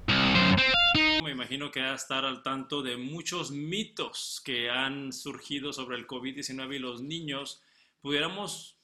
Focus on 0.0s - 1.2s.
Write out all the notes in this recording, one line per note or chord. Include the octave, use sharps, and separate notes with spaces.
C2
F#2 C5
C4
F5
D#4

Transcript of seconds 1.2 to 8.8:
me imagino que va a estar al tanto de muchos mitos que han surgido sobre el COVID-19 y los niños. ¿Pudiéramos